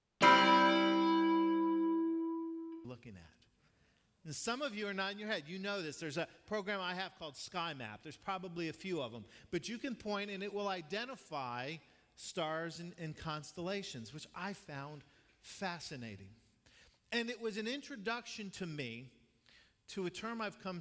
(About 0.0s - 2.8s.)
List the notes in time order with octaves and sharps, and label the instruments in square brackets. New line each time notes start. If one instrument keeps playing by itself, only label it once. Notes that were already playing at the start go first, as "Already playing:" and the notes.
[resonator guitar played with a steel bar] G3 C4 D5 [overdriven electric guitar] E4 B5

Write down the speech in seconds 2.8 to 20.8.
looking at. And some of you are not in your head. You know this. There's a program I have called Sky Map. There's probably a few of them. But you can point and it will identify stars and, and constellations, which I found fascinating. And it was an introduction to me to a term I've come